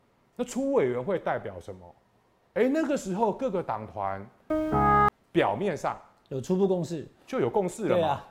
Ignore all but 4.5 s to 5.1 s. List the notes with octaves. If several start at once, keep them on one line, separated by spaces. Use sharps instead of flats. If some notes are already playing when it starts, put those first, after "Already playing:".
Already playing: D#4
C#2 G#4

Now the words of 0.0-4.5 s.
那出委员会代表什么？哎，那个时候各个党团